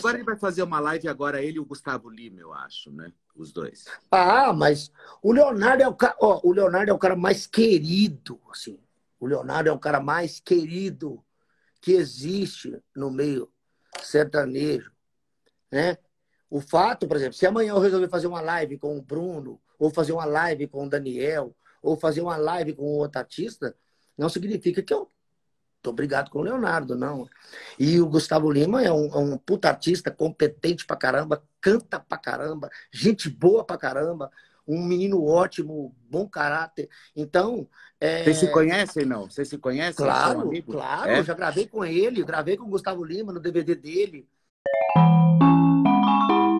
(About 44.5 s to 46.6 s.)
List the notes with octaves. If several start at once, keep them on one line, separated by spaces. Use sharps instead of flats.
C#5
E5
F#5
G#5
E3 F#5 B5
C#4 G#5 C#6
G#3 F#5 B5
B5
G#5 C#6
C#6
E4 F#5 B5